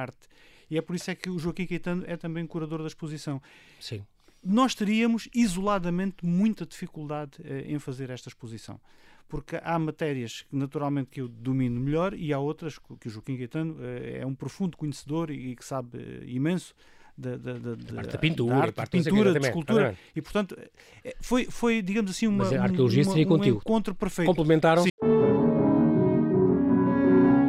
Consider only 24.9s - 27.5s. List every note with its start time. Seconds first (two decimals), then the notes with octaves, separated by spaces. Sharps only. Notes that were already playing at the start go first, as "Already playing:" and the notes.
25.01 D#2 A4
25.20 C#3 E3 G#3 C#4
25.38 D#2 D#4
25.56 C#3 E3 G#3 C#4
25.75 D#2
25.93 C#3 F#3
26.12 D#2
26.30 C#3 F#3
26.49 E2 C#4
26.67 B2 F#3 B3
26.85 E2 C#4
27.04 B2 F#3 B3
27.22 C#2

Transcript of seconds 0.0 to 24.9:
arte. E é por isso é que o Joaquim Caetano é também curador da exposição. Sim. Nós teríamos isoladamente muita dificuldade eh, em fazer esta exposição porque há matérias naturalmente que eu domino melhor e há outras que o Joaquim Gaetano eh, é um profundo conhecedor e que sabe eh, imenso da, da, da, da, pintura, da arte, pintura, de escultura. E, portanto, foi, foi, digamos assim, uma, Mas a arqueologia uma, um contigo. encontro perfeito. Complementaram-se?